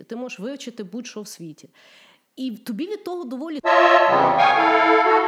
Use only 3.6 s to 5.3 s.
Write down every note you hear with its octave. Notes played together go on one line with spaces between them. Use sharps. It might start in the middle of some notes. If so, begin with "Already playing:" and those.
F4 C#5 D#5 E5 A5 E6
F2 C#3 E3 G3 B3 C4
F5 G5 G#5 C#6 D#6
E4 A4 F5
F#4 A4